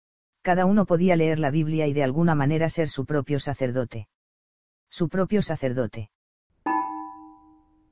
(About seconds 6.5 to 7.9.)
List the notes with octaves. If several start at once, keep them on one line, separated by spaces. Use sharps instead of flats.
D#4 G5 A5 B5